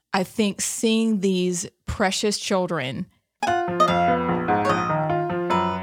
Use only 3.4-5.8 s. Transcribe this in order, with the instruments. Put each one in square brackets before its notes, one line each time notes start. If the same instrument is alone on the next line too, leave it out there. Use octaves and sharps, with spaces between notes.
[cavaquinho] G#5
[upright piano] F4 [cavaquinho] F#5
[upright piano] F3
[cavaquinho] D#5
[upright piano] F2 [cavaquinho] F5
[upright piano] B3
A#1
G#2
[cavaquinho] C#5
[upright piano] A#1 [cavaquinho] D#5
[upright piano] D#3
F4
F3
[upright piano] F#2 [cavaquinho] B4